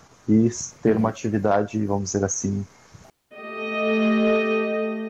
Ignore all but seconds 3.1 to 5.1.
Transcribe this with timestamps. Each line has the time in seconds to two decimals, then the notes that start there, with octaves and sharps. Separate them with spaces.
3.35 A3 G4 D#5